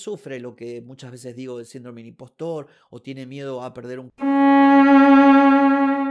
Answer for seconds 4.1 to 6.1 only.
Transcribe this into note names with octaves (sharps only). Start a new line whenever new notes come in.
C#4